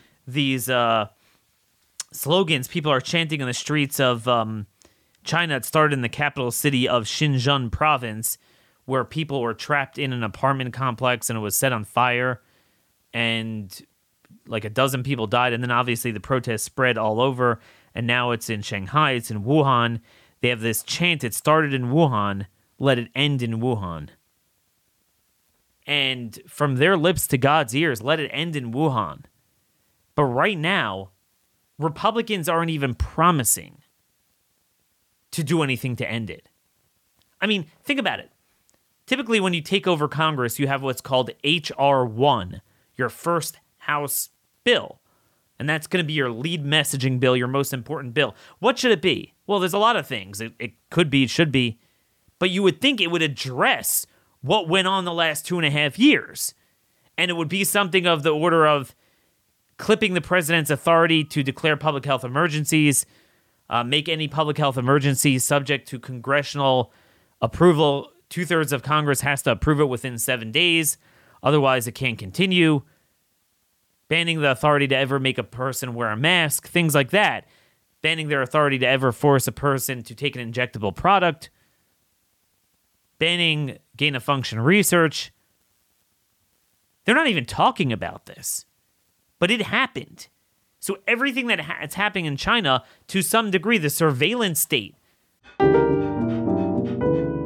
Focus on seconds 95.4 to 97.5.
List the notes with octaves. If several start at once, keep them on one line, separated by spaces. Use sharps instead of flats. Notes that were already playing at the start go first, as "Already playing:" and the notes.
D2 C#3 E3 G4
A#4
G2 D3 G3
A#2 A#3 E4
G2 F#3 C#4 E4 G4
B2 G3 A#3
D2 C#3 E3 B4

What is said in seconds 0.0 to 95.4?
these uh, slogans people are chanting in the streets of um, China. It started in the capital city of Xinjiang province, where people were trapped in an apartment complex and it was set on fire, and like a dozen people died. And then obviously the protests spread all over, and now it's in Shanghai, it's in Wuhan. They have this chant. It started in Wuhan, let it end in Wuhan. And from their lips to God's ears, let it end in Wuhan. But right now, Republicans aren't even promising to do anything to end it. I mean, think about it. Typically, when you take over Congress, you have what's called H.R. 1, your first House bill. And that's going to be your lead messaging bill, your most important bill. What should it be? Well, there's a lot of things. It, it could be, it should be. But you would think it would address what went on the last two and a half years. And it would be something of the order of clipping the president's authority to declare public health emergencies, uh, make any public health emergency subject to congressional approval. Two thirds of Congress has to approve it within seven days. Otherwise, it can't continue. Banning the authority to ever make a person wear a mask, things like that. Banning their authority to ever force a person to take an injectable product. Banning gain of function research. They're not even talking about this but it happened. So everything that ha- that's happening in China, to some degree, the surveillance state,